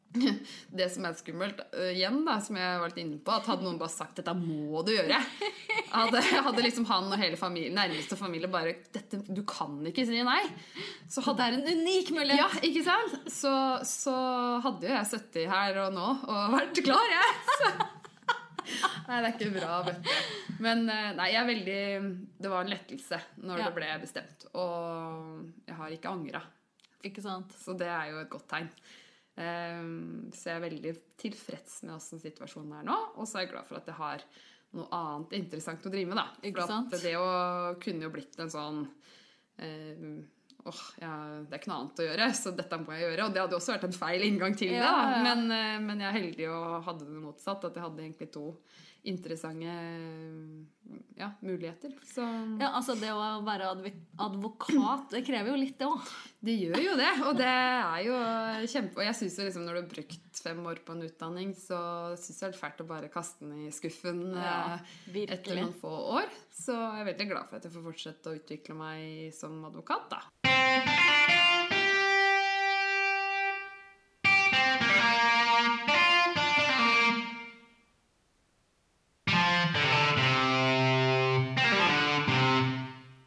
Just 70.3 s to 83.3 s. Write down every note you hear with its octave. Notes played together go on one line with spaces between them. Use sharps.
C4
D4
F4
D4
F4
G4
G4
C4
A#3
G3
A#3
D4
F4
D4
D4
C4
A#3
G3
F3
D3
C3
D3
C3
C4
A#3
G3
F3
D3
C3